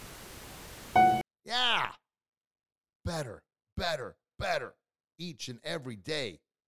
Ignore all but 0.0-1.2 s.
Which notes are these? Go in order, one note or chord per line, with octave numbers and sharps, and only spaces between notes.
F#5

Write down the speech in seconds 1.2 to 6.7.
Yeah. Better, better, better each and every day.